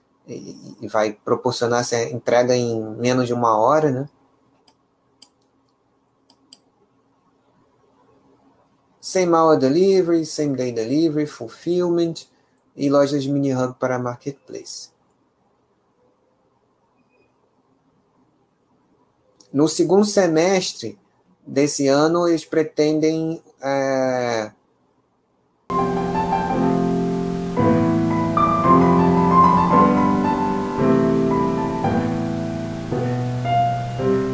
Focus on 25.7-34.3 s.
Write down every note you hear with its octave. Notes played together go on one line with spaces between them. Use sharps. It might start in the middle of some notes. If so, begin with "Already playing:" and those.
Already playing: C3 F3 B3 C6
G5
G5
A5
G5
C3 F3 A3 C4 G5
A2 E3 B3 B5
B5
D6
F2 C3 F3 C6
B5
A5
B5
C6
B5
A5
G2 D3 G3 B3 C6
B5
A5
C3 E3 A3 C4
B5
A5
A2 E3 B3 G5
B2 B3
F5
C3 G3 C4